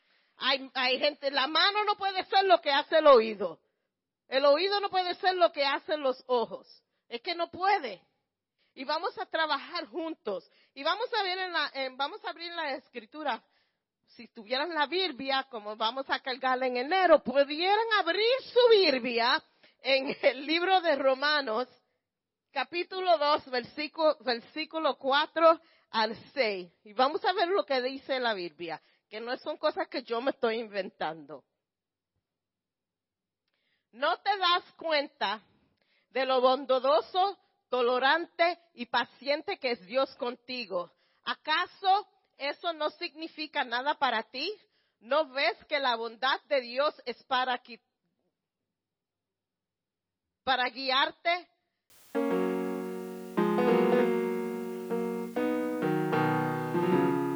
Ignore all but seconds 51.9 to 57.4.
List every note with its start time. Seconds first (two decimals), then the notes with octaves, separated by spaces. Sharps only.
52.15 A#3 C#4
52.30 F#3 A#3
53.37 F3 G#3
53.58 B3
53.67 F#3 A#3
53.92 B3
53.98 F#3 A#3
54.90 F#3 A#3
55.36 B3 D#4
55.82 D#3 F#3
56.12 B2 D#3
56.74 F3
56.83 F#3
56.92 C#3 F3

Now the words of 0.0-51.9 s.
Hay, gente, la mano no puede ser lo que hace el oído. El oído no puede ser lo que hacen los ojos. Es que no puede. Y vamos a trabajar juntos. Y vamos a ver en la, vamos a abrir la escritura. Si tuvieran la Biblia, como vamos a cargarla en enero, pudieran abrir su Biblia en el libro de Romanos, capítulo 2, versículo, versículo 4 al 6. Y vamos a ver lo que dice la Biblia que no son cosas que yo me estoy inventando. No te das cuenta de lo bondadoso, tolerante y paciente que es Dios contigo. ¿Acaso eso no significa nada para ti? ¿No ves que la bondad de Dios es para, para guiarte